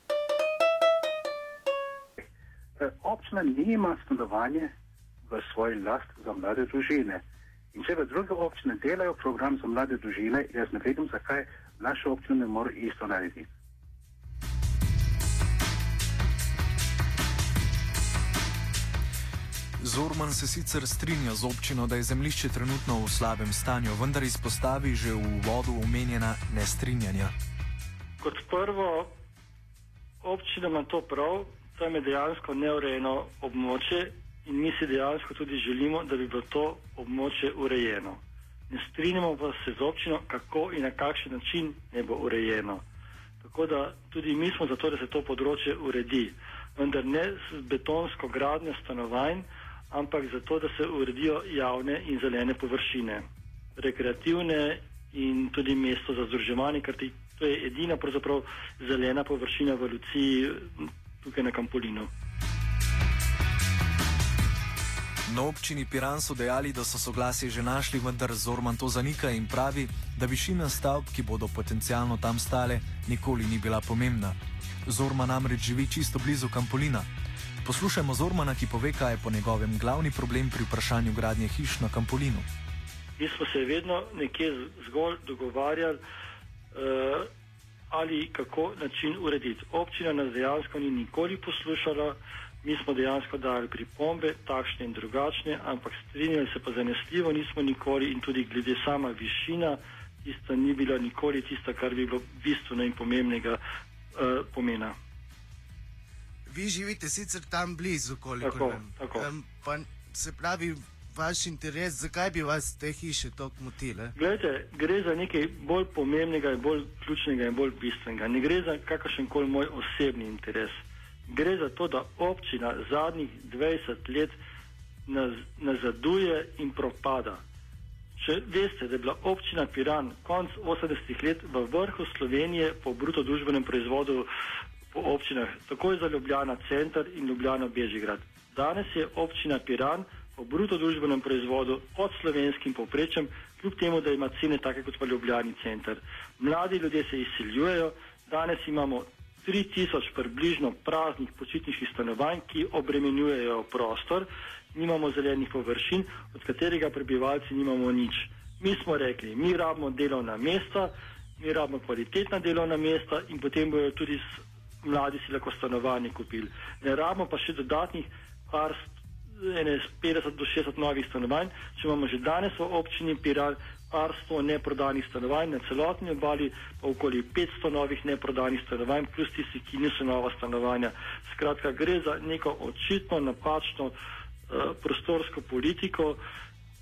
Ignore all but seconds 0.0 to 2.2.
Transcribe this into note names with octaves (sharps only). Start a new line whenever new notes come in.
D5
D5
D#5
E5
E5
D#5
D5
C#5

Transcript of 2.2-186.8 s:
E, občina nima stanovanje v svoji last za mlade družine. In če v druge občine delajo program za mlade družine, jaz ne vem, zakaj naša občina ne more isto narediti. Zorman se sicer strinja z občino, da je zemljišče trenutno v slabem stanju, vendar izpostavi že v uvodu omenjena nestrinjanja. Kot prvo, občina ima to prav, tam je dejansko neurejeno območje in mi si dejansko tudi želimo, da bi bilo to območje urejeno. Ne strinjamo pa se z občino, kako in na kakšen način ne bo urejeno. Tako da tudi mi smo za to, da se to področje uredi, vendar ne z betonsko gradnjo stanovanj, ampak zato, da se uredijo javne in zelene površine, rekreativne in tudi mesto za združevanje, ker to je edina pravzaprav zelena površina v Luciji tukaj na Kampolinu. Na občini Piran so dejali, da so soglasje že našli, vendar Zorman to zanika in pravi, da višina stavb, ki bodo potencialno tam stale, nikoli ni bila pomembna. Zorman namreč živi čisto blizu Kampolina. Poslušajmo Zormana, ki pove, kaj je po njegovem glavni problem pri vprašanju gradnje hiš na Kampolinu. Mi smo se vedno nekje zgolj dogovarjali, uh, ali kako način urediti. Občina nas dejansko ni nikoli poslušala, mi smo dejansko dali pripombe, takšne in drugačne, ampak strinjali se pa zanesljivo nismo nikoli in tudi glede sama višina, tista ni bila nikoli tista, kar bi bilo bistveno in pomembnega uh, pomena vi živite sicer tam blizu, koliko vem. Um, pa se pravi, vaš interes, zakaj bi vas te hiše tako motile? Glede, gre za nekaj bolj pomembnega bolj ključnega in bolj bistvenega. Ne gre za kakršen koli moj osebni interes. Gre za to, da občina zadnjih 20 let nazaduje in propada. Če veste, da je bila občina Piran konc 80-ih let v vrhu Slovenije po bruto družbenem proizvodu po občinah, tako za Ljubljana center in Ljubljana Bežigrad. Danes je občina Piran po bruto družbenem proizvodu pod slovenskim povprečjem, kljub temu, da ima cene take kot pa Ljubljani center. Mladi ljudje se izsiljujejo, danes imamo 3000 približno praznih počitniških stanovanj, ki obremenjujejo prostor, nimamo zelenih površin, od katerega prebivalci nimamo nič. Mi smo rekli, mi rabimo delovna mesta, mi rabimo kvalitetna delovna mesta in potem bojo tudi mladi si lahko stanovanje kupili. Ne rabimo pa še dodatnih par, ene 50 do 60 novih stanovanj, če imamo že danes v občini Piral par sto neprodanih stanovanj, na celotni obali pa okoli 500 novih neprodanih stanovanj, plus tisti, ki niso nova stanovanja. Skratka, gre za neko očitno napačno uh, prostorsko politiko,